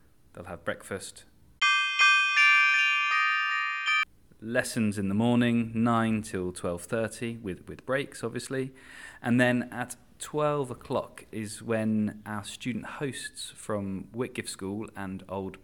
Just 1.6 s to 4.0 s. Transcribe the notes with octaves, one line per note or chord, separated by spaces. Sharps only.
D6 G6 C7 D#7 G7
D6 G6 C7 D#7 G7
A6 D7 F7
A6 D7 F7
D#6 A#6 D7
D#6 A#6 D7
D#6 A6 D7 G7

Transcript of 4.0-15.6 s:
lessons in the morning, 9 till 12.30, with, with breaks, obviously. And then at 12 o'clock is when our student hosts from Whitgift School and Old